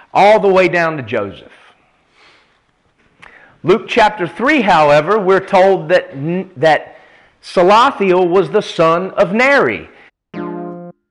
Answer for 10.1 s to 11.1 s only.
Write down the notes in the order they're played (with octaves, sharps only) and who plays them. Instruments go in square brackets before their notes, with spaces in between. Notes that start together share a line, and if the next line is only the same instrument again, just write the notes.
[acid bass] F3 [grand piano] G#3 D4 F4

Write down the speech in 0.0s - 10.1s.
all the way down to Joseph. Luke chapter 3, however, we're told that, that Salathiel was the son of Neri.